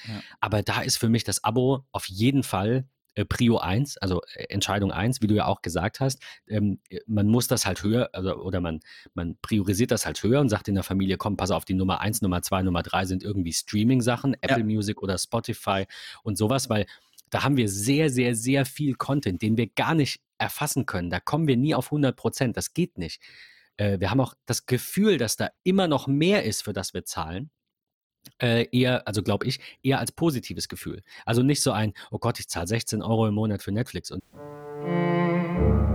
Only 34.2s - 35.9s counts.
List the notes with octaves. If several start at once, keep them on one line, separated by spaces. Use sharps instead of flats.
D3
F3
D2 G#2